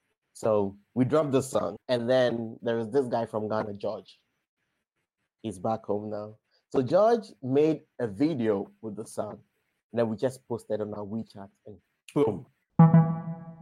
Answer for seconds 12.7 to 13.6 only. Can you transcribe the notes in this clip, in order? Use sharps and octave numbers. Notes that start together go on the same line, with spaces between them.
E3
E3